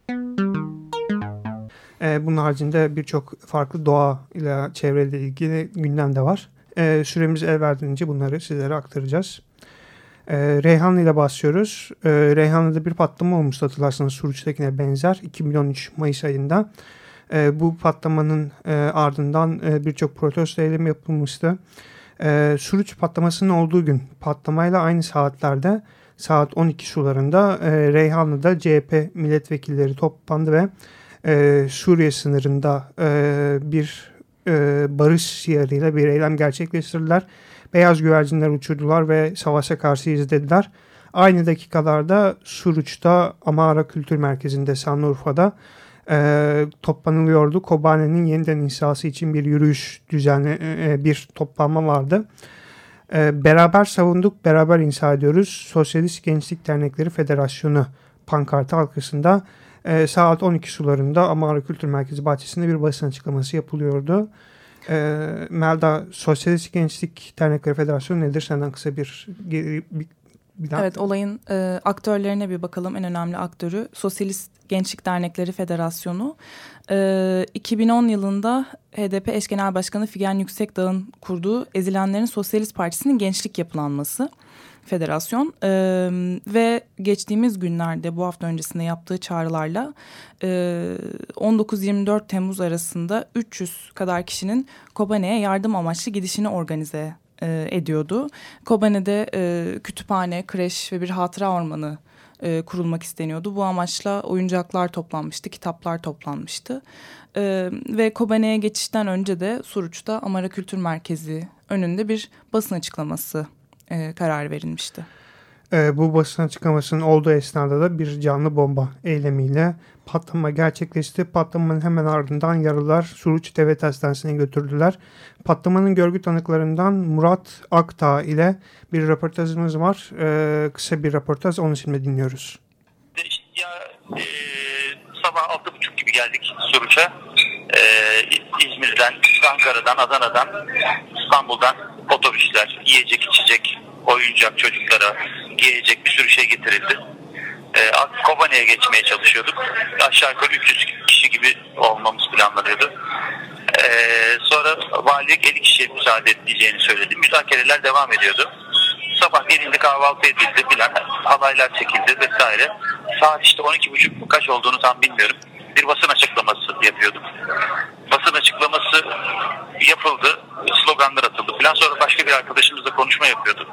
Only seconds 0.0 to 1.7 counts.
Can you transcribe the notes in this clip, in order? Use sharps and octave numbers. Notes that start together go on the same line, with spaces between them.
B3
G3
D#3
A#4
G#3
G#2
A2